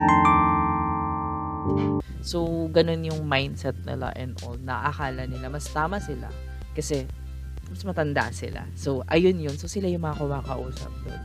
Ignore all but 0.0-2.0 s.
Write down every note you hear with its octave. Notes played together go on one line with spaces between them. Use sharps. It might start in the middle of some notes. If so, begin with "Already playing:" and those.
Already playing: F2 D#3 A3 D4 G5 A5 A#5
C6
D6
G2 D3 A3 D4 G4